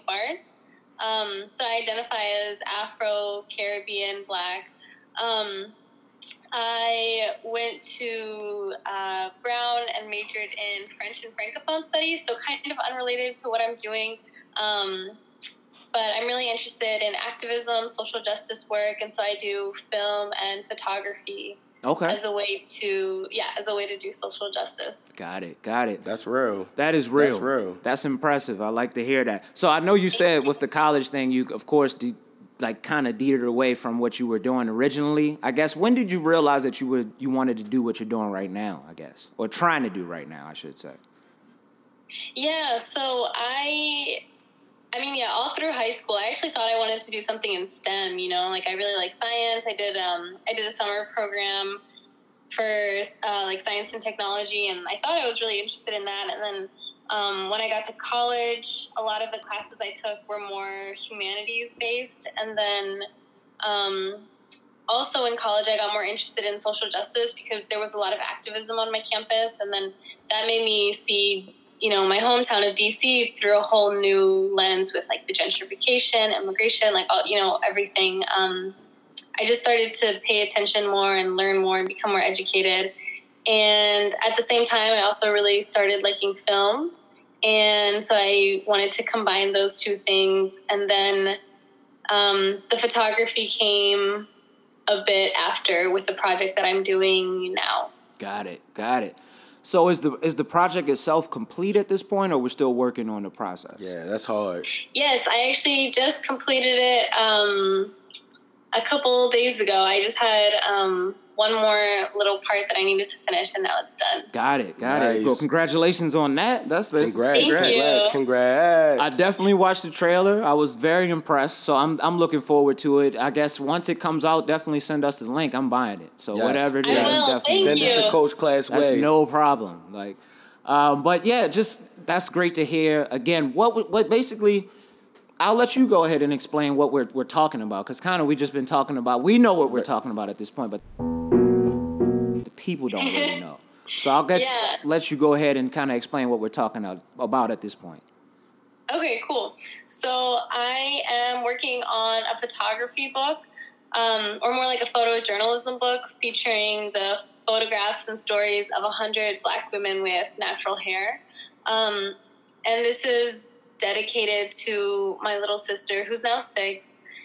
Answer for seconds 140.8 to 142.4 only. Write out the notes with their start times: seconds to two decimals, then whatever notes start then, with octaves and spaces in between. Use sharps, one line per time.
140.99 E2
141.32 B2 F#3 A#3
141.66 E2
142.00 B2 F#3 A#3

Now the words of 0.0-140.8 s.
Bart's. Um, so I identify as Afro Caribbean Black. Um, I went to uh, Brown and majored in French and Francophone studies, so kind of unrelated to what I'm doing Um, but I'm really interested in activism, social justice work, and so I do film and photography Okay. as a way to yeah as a way to do social justice. Got it. Got it. That's real. That is real. That's real. That's impressive. I like to hear that. So I know you said with the college thing, you of course de- like kind of deered away from what you were doing originally. I guess when did you realize that you would you wanted to do what you're doing right now? I guess or trying to do right now, I should say. Yeah, so I I mean, yeah, all through high school, I actually thought I wanted to do something in STEM. You know, like I really like science. I did um, I did a summer program for uh, like science and technology, and I thought I was really interested in that. And then um, when I got to college, a lot of the classes I took were more humanities based, and then um, also in college, I got more interested in social justice because there was a lot of activism on my campus, and then that made me see you know my hometown of DC through a whole new lens with like the gentrification, immigration, like all you know everything. Um, I just started to pay attention more and learn more and become more educated. And at the same time, I also really started liking film. And so I wanted to combine those two things. And then um, the photography came a bit after with the project that I'm doing now. Got it. Got it. So is the is the project itself complete at this point, or we're still working on the process? Yeah, that's hard. Yes, I actually just completed it um, a couple days ago. I just had um, one more little part that I needed to finish, and now it's done. Got it. Got it. Well, congratulations on that. That's that's Congrats, Thank congrats, you. congrats. I definitely watched the trailer. I was very impressed. So I'm I'm looking forward to it. I guess once it comes out, definitely send us the link. I'm buying it. So Yes. whatever it is, I will. definitely Thank Send it you. the coach class that's way. no problem. Like, um, but yeah, just that's great to hear. Again, what what basically. I'll let you go ahead and explain what we're, we're talking about because kind of we just been talking about we know what we're talking about at this point, but